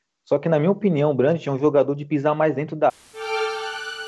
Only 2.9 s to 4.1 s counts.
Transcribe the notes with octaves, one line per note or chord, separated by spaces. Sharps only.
A4 G5 D6 F6
F#6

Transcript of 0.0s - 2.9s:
Só que, na minha opinião, o Brandt é um jogador de pisar mais dentro da